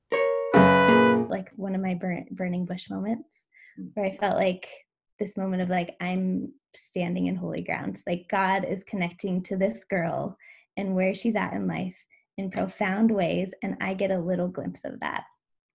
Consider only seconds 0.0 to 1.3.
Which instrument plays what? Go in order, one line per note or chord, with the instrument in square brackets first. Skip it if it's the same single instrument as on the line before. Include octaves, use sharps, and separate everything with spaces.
[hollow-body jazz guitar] A#4 C#5
[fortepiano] F#2 C#3 [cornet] B4
[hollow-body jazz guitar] A#2 A#3 G#4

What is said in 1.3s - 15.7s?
like one of my burn, burning bush moments, mm. where I felt like this moment of like, I'm standing in holy ground. Like God is connecting to this girl and where she's at in life in profound ways. And I get a little glimpse of that.